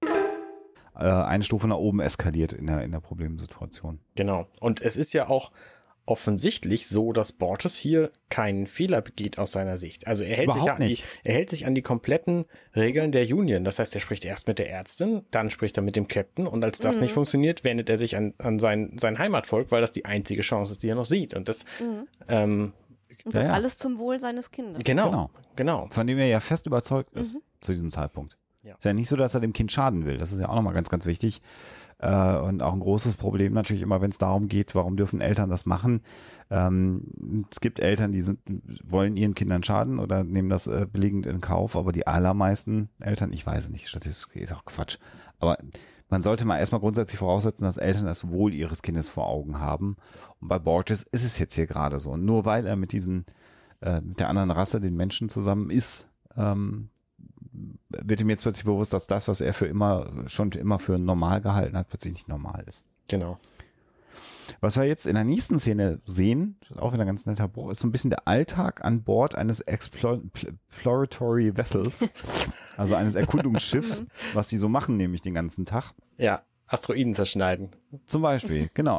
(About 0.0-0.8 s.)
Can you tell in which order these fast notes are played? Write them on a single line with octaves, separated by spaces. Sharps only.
D#4 G#4 E4 G4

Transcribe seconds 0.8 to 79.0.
äh, eine Stufe nach oben eskaliert in der, in der Problemsituation. Genau. Und es ist ja auch offensichtlich so, dass Bortes hier keinen Fehler begeht aus seiner Sicht. Also er hält, sich Überhaupt an die, nicht. er hält sich an die kompletten Regeln der Union. Das heißt, er spricht erst mit der Ärztin, dann spricht er mit dem Captain und als das nicht funktioniert, wendet er sich an, an sein, sein Heimatvolk, weil das die einzige Chance ist, die er noch sieht. Und das, ähm, Und das Ja, ja. alles zum Wohl seines Kindes. genau, Genau. genau. Von dem er ja fest überzeugt ist zu diesem Zeitpunkt. Ja. Ist ja nicht so, dass er dem Kind schaden will. Das ist ja auch nochmal ganz, ganz wichtig. Äh, und auch ein großes Problem natürlich immer, wenn es darum geht, warum dürfen Eltern das machen. Ähm, es gibt Eltern, die sind, wollen ihren Kindern schaden oder nehmen das äh, billigend in Kauf, aber die allermeisten Eltern, ich weiß nicht, Statistik ist auch Quatsch. Aber man sollte mal erstmal grundsätzlich voraussetzen, dass Eltern das Wohl ihres Kindes vor Augen haben. Und bei Borges ist es jetzt hier gerade so. Und nur weil er mit diesen, äh, mit der anderen Rasse, den Menschen zusammen ist, ähm, wird ihm jetzt plötzlich bewusst, dass das, was er für immer, schon immer für normal gehalten hat, plötzlich nicht normal ist. Genau. Was wir jetzt in der nächsten Szene sehen, auch wieder ein ganz netter Bruch, ist so ein bisschen der Alltag an Bord eines Explo- Exploratory Vessels, also eines Erkundungsschiffs, was die so machen, nämlich den ganzen Tag. Ja, Asteroiden zerschneiden. Zum Beispiel, genau.